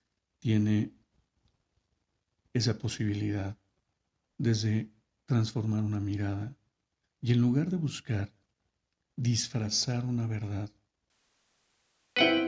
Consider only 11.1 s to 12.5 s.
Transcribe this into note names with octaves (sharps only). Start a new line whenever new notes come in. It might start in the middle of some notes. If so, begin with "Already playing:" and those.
B3 C4 E4 B4 F#5 G5